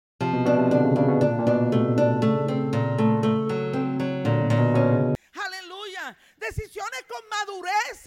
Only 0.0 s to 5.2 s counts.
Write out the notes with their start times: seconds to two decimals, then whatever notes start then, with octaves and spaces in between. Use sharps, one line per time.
0.21 C3 F3
0.33 B2
0.46 B2 D4
0.58 C3
0.71 D3 D4
0.84 C#3
0.96 C#3 D4
1.09 B2
1.21 A#2 D4
1.39 A#2
1.47 B2 D4
1.72 C3 A3
1.98 D4
2.22 C#3 A3
2.48 C4
2.73 A#2
2.98 A3
3.23 A3
3.49 F#3
3.73 C4
4.00 F#3
4.24 A#2 D3
4.41 B2
4.50 A#2
4.58 B2
4.75 B2 C#4
4.92 C#3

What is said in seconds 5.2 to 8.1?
Aleluya. Decisiones con madurez,